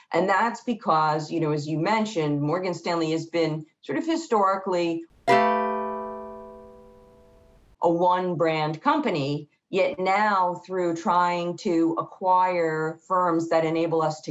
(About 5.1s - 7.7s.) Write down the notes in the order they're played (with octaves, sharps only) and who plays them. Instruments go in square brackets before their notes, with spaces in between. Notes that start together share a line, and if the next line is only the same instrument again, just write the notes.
[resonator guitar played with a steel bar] A3 G4 B4 F5